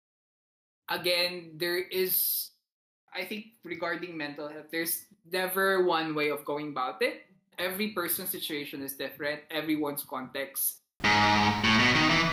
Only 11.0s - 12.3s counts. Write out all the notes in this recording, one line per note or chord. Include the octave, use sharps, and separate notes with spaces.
G#2
A2
B2
D#3
E3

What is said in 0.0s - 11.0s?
again, there is, I think regarding mental health, there's never one way of going about it. Every person's situation is different. Everyone's context